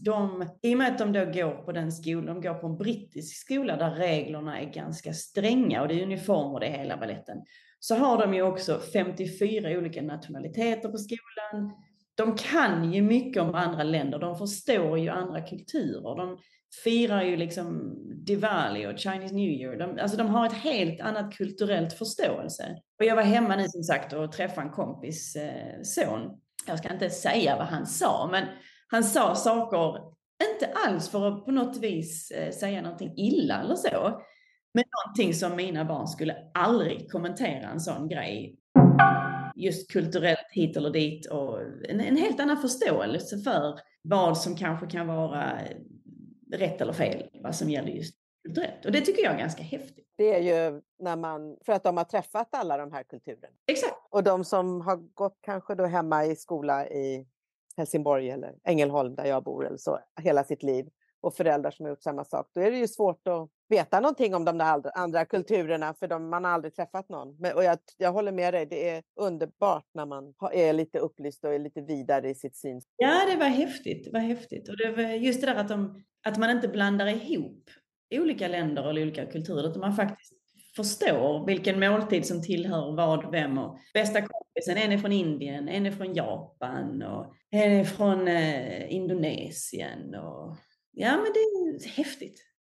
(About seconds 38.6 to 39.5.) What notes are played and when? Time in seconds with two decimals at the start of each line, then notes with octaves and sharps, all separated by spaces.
38.76 C#3 F3 F#3 B3 C4
38.99 F5 G5 C#6 D6 F#6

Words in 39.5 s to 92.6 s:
Just kulturellt hit eller dit och en, en helt annan förståelse för vad som kanske kan vara rätt eller fel, vad som gäller just kulturellt. Och det tycker jag är ganska häftigt. Det är ju när man, för att de har träffat alla de här kulturerna. Exakt. Och de som har gått kanske då hemma i skola i Helsingborg eller Ängelholm där jag bor eller så hela sitt liv och föräldrar som har gjort samma sak. Då är det ju svårt att veta någonting om de där andra kulturerna för de, man har aldrig träffat någon. Men, och jag, jag håller med dig, det är underbart när man är lite upplyst och är lite vidare i sitt syn. Ja, det var häftigt. Det var häftigt. Och det var just det där att, de, att man inte blandar ihop olika länder eller olika kulturer, utan man faktiskt förstår vilken måltid som tillhör vad, vem och bästa kompisen, en är från Indien, en är från Japan och en är från eh, Indonesien. Och, ja, men det är häftigt.